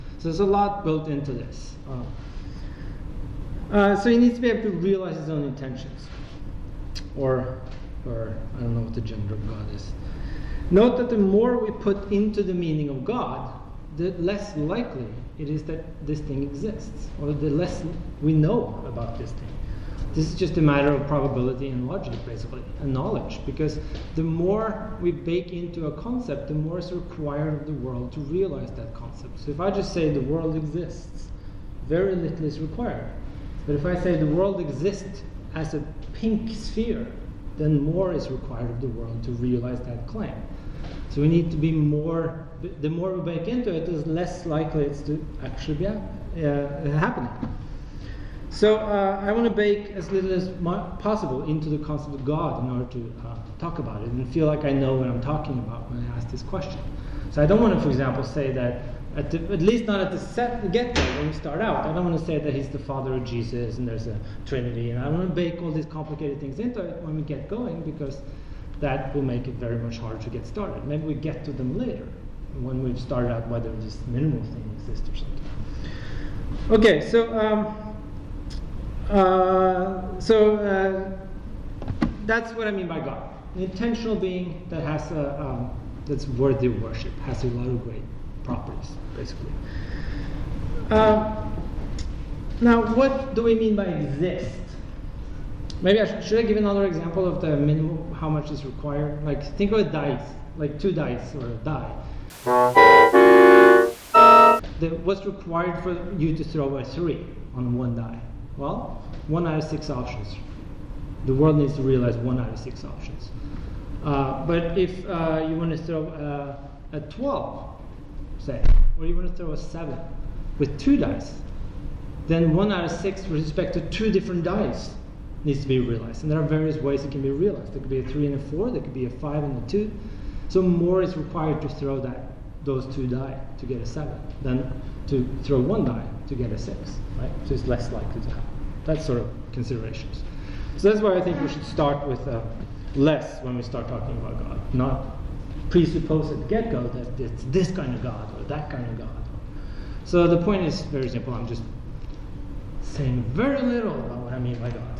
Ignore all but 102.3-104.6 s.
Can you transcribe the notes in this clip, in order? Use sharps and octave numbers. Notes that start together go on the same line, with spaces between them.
B2
E2 A2 A#4 G5 B5
G3 A#3 C#4 F4 F#4
C#2 A3 A#3 D#5 A#5 E6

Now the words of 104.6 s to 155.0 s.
The, what's required for you to throw a three on one die? Well, one out of six options. The world needs to realize one out of six options. Uh, but if uh, you want to throw a, a 12, say, or you want to throw a 7, with two dice, then one out of six with respect to two different dice needs to be realized. And there are various ways it can be realized. There could be a three and a four, there could be a five and a two. So more is required to throw that those two die to get a seven than to throw one die to get a six. Right? So it's less likely to happen. That's sort of considerations. So that's why I think we should start with uh, less when we start talking about God, not presuppose at the get-go that it's this kind of God or that kind of God. So the point is very simple. I'm just saying very little about what I mean by God.